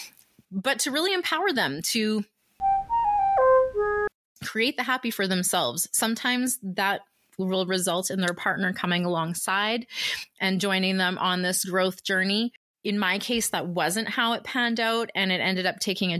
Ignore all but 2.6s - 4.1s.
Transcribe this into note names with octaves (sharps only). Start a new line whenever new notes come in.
G5
A#5
G#5
G5
C5
G#4